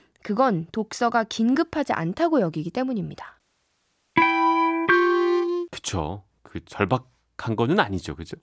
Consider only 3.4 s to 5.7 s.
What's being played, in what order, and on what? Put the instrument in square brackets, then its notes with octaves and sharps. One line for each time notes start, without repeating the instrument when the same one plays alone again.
[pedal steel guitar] E4 G5 [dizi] B5
[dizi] F4 [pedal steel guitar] G4 C#6 G6